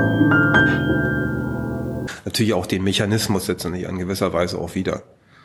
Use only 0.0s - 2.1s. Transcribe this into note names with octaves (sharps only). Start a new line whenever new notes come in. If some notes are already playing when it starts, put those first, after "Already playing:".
Already playing: A1 G2 G6
D3
F6
E1 G6
D2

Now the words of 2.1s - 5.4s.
natürlich auch den Mechanismus letztendlich in gewisser Weise auch wieder.